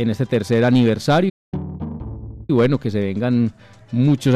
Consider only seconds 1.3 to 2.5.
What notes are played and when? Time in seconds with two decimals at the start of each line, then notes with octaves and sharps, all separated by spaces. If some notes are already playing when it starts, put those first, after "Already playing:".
1.53 E2 D3 F#3
1.80 E2 D#3 G#3 A#3
2.00 G#1 C#2 A2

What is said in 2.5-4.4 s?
y bueno, que se vengan muchos